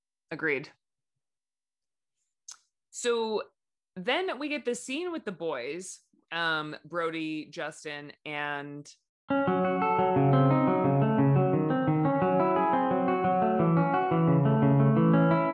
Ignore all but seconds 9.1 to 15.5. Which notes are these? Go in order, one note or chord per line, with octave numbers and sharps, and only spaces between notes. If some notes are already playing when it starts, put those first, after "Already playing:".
C#4
F#3
F#4
A4
F#3
C#3
C4
D#4
F#3
C#3
A3
C#3
F#3
D#3
C4
D#3
C#4
F#3
E4
G#4
C4
F#3
F#4
F#3
A3
E3
C#4
F#4
E3
C#3
A3
C#3
A3
E3
C#4
E4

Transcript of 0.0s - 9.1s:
Agreed. So then we get the scene with the boys, um, Brody, Justin, and